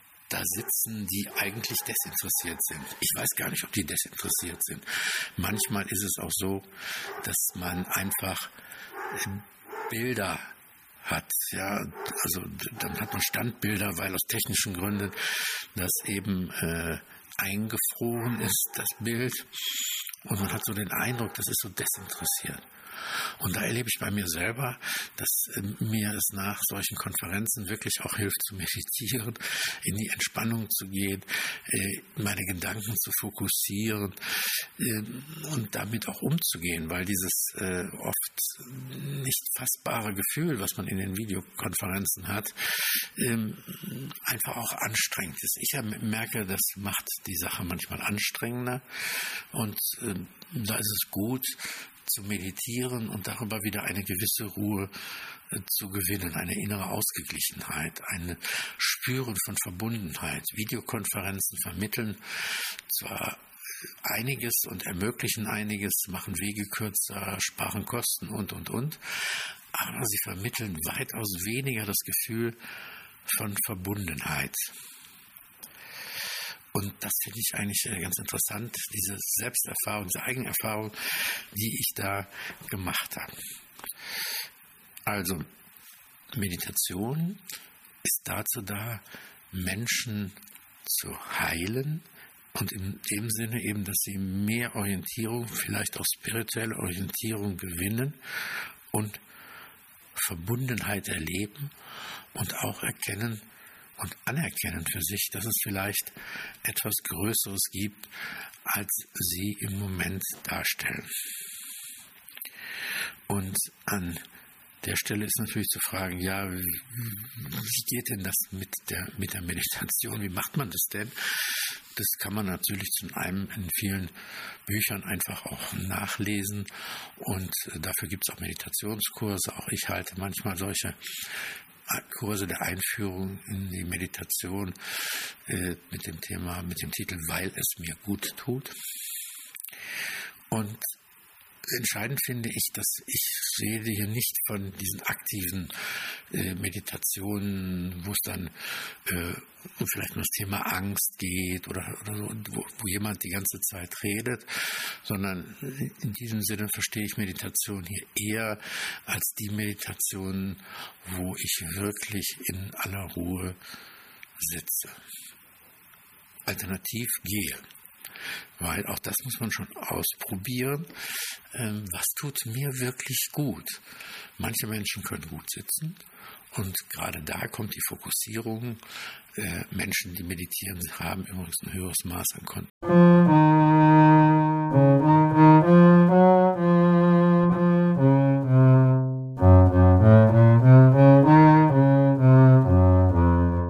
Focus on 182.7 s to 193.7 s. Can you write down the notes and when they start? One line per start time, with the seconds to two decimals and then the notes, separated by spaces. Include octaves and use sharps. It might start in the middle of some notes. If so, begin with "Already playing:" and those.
182.85 F3
183.32 D#3
184.72 C#3
185.03 D#3
185.34 D#3
185.65 F3
186.12 F#3
186.59 F3
187.53 F3
188.00 C#3
188.47 C3
189.39 F#2
189.71 F#2
190.02 A2
190.33 A#2
190.64 C3
190.96 C#3
191.26 D#3
191.73 C#3
192.20 C3
192.67 F#2
193.14 F2